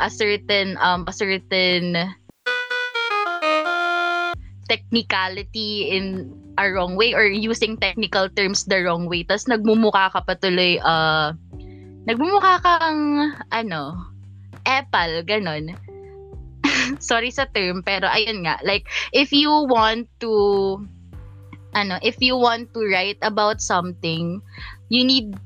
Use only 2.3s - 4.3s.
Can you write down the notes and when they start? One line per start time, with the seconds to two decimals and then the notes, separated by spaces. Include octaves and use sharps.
2.46 B4
2.70 B4
2.95 A#4
3.10 G#4
3.26 F4
3.42 D#4
3.65 F4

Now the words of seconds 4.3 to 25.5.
technicality in a wrong way or using technical terms the wrong way. Tapos nagmumukha ka patuloy uh nagmumukha kang ano epal ganon sorry sa term pero ayun nga like if you want to ano if you want to write about something you need